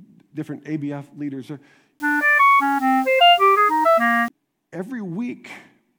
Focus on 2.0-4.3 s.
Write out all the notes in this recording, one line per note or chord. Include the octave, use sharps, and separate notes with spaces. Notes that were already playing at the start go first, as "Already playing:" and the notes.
D4
D5
C#6
C#4
C4
C5
F5
G4
G#4
D#4
E5
A#3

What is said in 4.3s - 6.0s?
every week